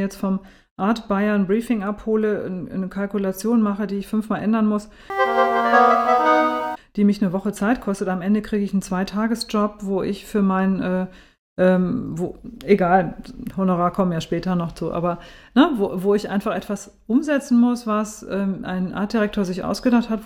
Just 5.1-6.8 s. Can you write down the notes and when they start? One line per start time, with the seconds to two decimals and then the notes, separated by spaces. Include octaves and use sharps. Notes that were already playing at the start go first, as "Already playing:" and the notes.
Already playing: G4
5.19 C5
5.26 A#3
5.37 C5
5.49 A#3
5.55 C5
5.64 D5
5.72 B3 C#5
5.90 E5
5.95 B3
6.07 E5
6.19 D#4
6.25 F#5
6.43 B3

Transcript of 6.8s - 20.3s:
die mich eine Woche Zeit kostet. Am Ende kriege ich einen Zweitagesjob, wo ich für mein äh, ähm, wo, egal, Honorar kommen ja später noch zu, aber ne, wo, wo ich einfach etwas umsetzen muss, was ähm, ein Artdirektor sich ausgedacht hat,